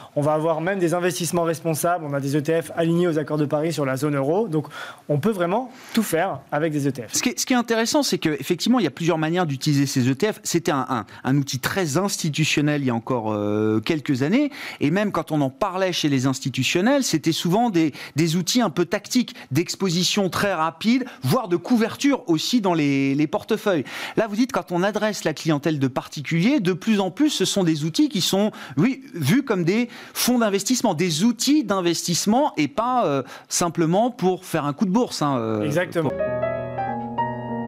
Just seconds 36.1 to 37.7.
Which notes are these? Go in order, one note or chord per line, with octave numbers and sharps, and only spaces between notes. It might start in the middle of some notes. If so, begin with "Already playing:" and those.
Already playing: E2 G3 C#5
D#5
B2
E5
B2
G5
A#3 G#5
B2 A#5
A#3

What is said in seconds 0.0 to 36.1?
On va avoir même des investissements responsables. On a des ETF alignés aux accords de Paris sur la zone euro. Donc on peut vraiment tout faire avec des ETF. Ce qui est, ce qui est intéressant, c'est qu'effectivement, il y a plusieurs manières d'utiliser ces ETF. C'était un, un, outil très institutionnel il y a encore euh, quelques années. Et même quand on en parlait chez les institutionnels, c'était souvent des, des outils un peu tactiques, d'exposition très rapide, voire de couverture aussi dans les, les portefeuilles. Là, vous dites, quand on adresse la clientèle de particuliers, de plus en plus, ce sont des outils qui sont, oui, vus comme des fonds d'investissement, des outils d'investissement et pas euh, simplement pour faire un coup de bourse. Hein, euh, Exactement.